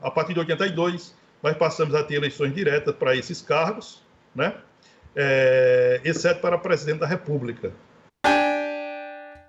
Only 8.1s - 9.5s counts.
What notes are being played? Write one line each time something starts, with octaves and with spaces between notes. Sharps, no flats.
D4 G4 G5 G#5